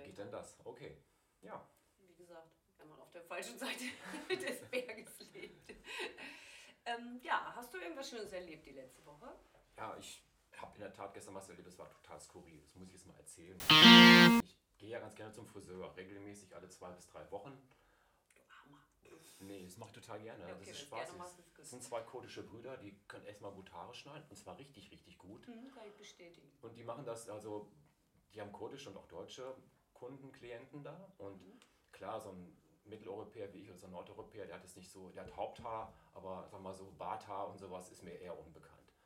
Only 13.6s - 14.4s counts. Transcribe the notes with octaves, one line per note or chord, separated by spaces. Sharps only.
D#3
F3 A#3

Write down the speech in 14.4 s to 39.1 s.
Ich gehe ja ganz gerne zum Friseur, regelmäßig alle zwei bis drei Wochen. Du Armer. Nee, das mache ich total gerne. Ja, okay, das ist Spaß. Das sind zwei kurdische Brüder, die können erstmal gut Haare schneiden. Und zwar richtig, richtig gut. Hm, kann ich bestätigen. Und die machen das, also die haben kurdische und auch deutsche Kunden, Klienten da. Und klar, so ein Mitteleuropäer wie ich oder so ein Nordeuropäer, der hat es nicht so, der hat Haupthaar, aber sag mal so Barthaar und sowas ist mir eher unbekannt.